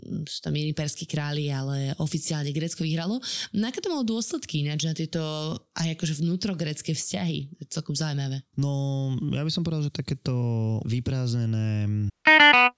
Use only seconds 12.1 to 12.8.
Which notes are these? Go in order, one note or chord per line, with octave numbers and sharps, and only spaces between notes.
D#4
D4
B3